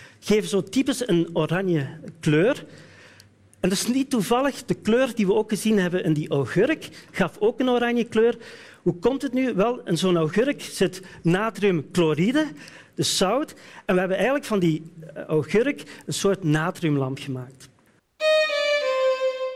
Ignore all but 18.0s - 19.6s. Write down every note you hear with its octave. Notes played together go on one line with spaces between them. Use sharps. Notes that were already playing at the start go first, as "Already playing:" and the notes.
D#5
D5
C5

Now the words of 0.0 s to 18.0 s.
geven zo typisch een oranje kleur. En dat is niet toevallig de kleur die we ook gezien hebben in die augurk, gaf ook een oranje kleur. Hoe komt het nu? Wel, in zo'n augurk zit natriumchloride de zout. En we hebben eigenlijk van die eh, augurk een soort natriumlamp gemaakt.